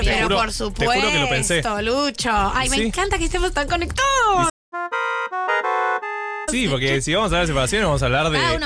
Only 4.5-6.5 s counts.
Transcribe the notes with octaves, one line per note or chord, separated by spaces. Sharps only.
F4
A#4 C5 B5 D#6
F#4
G#4 A#4 B4 D#5 A#5
F#4 A4 B4 C5
G#4 A5